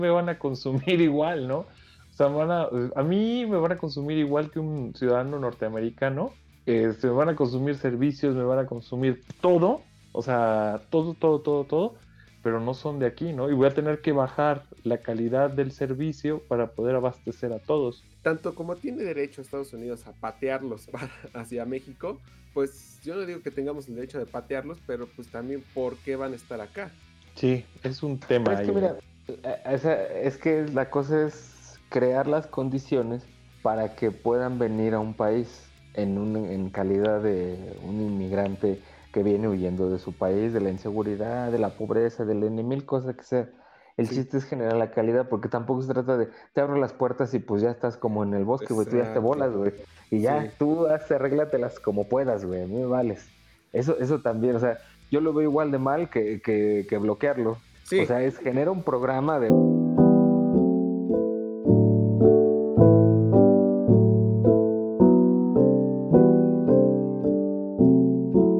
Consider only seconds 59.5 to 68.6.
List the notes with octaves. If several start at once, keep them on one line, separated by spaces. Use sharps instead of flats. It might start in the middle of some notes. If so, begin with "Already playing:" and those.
Already playing: E3 B3 D4 G4 C5
E3 G3 B3
F#3 A3 C4
A3 E4 B4
A2 F#3 A3 D4
A3 D4 F#4 A4
A2 E3 A3 E4 B4
G3 B3 D4 G4
A2 F#3 A3
A3 E4 B4
F#3 B3 E4
C3 G3 D4 A4 C5
E3 G3 B3 F#4 B4
C3 G3 D4 A4 C5
G3 D4 A4
C3 F#3 A3 C4
F#3 A3 E4